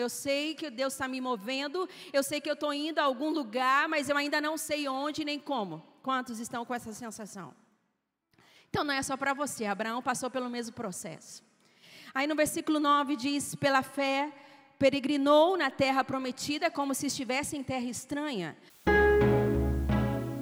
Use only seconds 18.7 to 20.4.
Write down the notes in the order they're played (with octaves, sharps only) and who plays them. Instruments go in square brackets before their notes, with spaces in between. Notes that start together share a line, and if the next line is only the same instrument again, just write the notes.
[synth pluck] C#2 [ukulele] G#4
[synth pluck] B2 G#3 C#4 E4
C#2
B2 G#3 C#4 E4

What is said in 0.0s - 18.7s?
Eu sei que Deus está me movendo, eu sei que eu estou indo a algum lugar, mas eu ainda não sei onde nem como. Quantos estão com essa sensação? Então não é só para você, Abraão passou pelo mesmo processo. Aí no versículo 9 diz: pela fé, peregrinou na terra prometida como se estivesse em terra estranha.